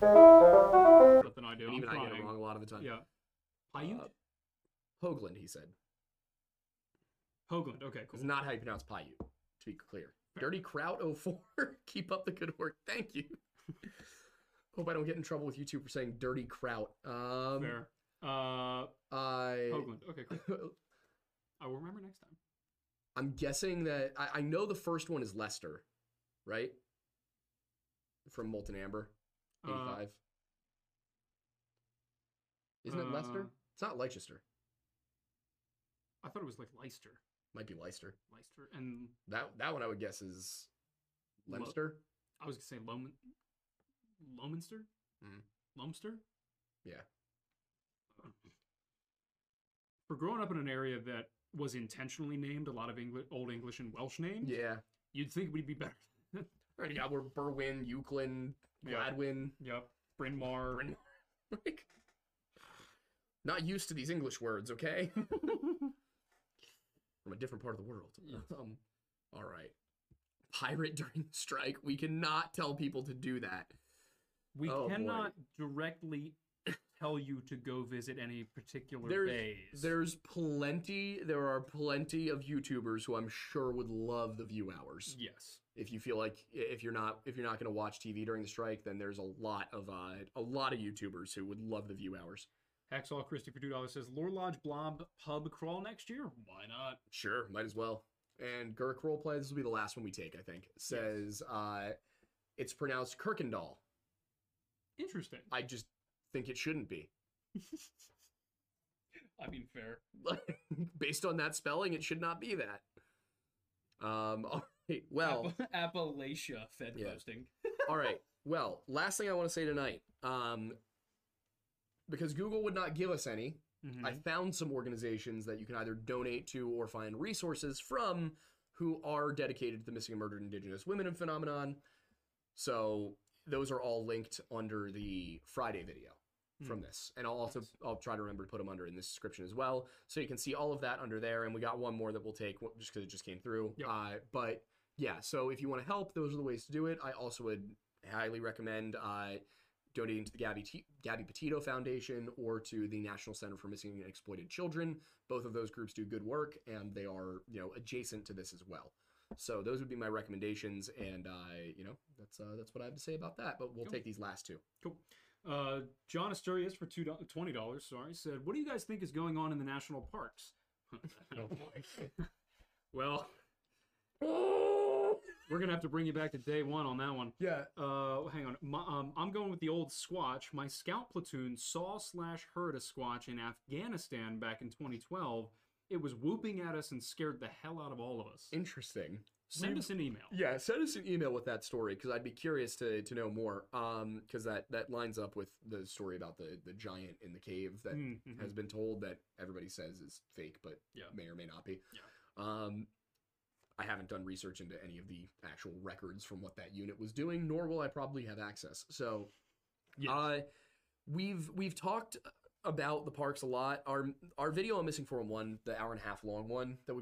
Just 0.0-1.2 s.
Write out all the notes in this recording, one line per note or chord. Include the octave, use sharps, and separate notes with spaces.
G#3
E4
F3
G3
F#4
E4
C4